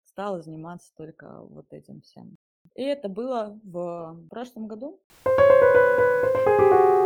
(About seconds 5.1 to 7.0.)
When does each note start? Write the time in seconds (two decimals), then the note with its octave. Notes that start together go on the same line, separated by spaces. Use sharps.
5.26 C5
5.38 C#5
5.50 C5
5.62 B4
5.75 B4
5.98 B4
6.23 C5
6.35 C5
6.46 G#4
6.59 G4
6.72 F#4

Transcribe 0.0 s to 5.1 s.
Стала заниматься только вот этим всем. И это было в прошлом году.